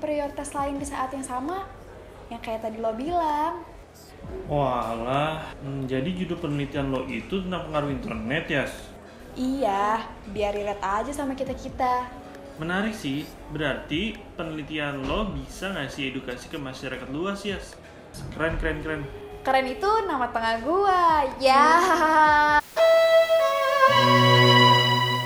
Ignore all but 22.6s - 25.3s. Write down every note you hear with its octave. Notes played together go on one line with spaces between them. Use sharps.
E5
C#5
B2 B5